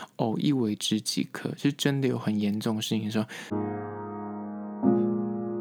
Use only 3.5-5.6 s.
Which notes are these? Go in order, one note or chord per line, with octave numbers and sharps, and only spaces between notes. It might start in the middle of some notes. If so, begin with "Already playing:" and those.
Already playing: G#2 F3 A#3 D#4 G#4
A#2 F3 G#3